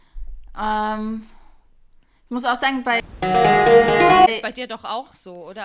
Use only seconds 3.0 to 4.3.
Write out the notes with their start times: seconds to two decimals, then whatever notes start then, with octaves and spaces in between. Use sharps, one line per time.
3.22 F#3
3.34 A#3
3.44 G#3
3.66 A#3
3.88 G#3
4.00 F4
4.10 F#4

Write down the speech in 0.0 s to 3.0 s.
Ähm, ich muss auch sagen, bei.